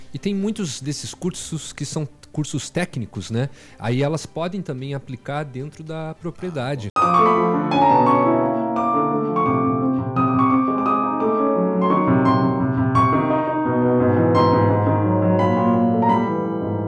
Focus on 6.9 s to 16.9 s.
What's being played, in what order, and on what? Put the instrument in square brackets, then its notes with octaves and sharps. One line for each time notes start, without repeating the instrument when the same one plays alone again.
[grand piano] D#6
F3 D6
C#6
A3
B5
F3
D3
C#4 G#5
A#5
B2 A5
C#4 C#6
E4
A#3
A#3
A#3 D6
D3
A3
F3
C#6
C3 D6
C3
C4
C3
C3 D#6
D6
C3
C#6
C4 D6
G#3
D6
G#3 D#6
D#4
A3 D6
C#4
F#3
F#3
C6
D#3 C#6
C3
C3 C6
C3
C3
C3
C3 C#6
D#3
D#4
D#4
B2
B2
G#2
E3
G#2 C6
G#2
G#2
D#3
F#3
F#3
A#2 B5
A#2
A#2
A3
A#5
G3 B5
E3
E3
G#2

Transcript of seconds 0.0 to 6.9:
E tem muitos desses cursos que são cursos técnicos, né? Aí elas podem também aplicar dentro da propriedade.